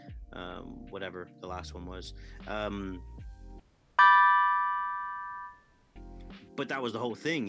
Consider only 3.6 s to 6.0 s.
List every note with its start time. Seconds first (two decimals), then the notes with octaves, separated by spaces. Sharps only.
3.99 B5 D6 G6 A6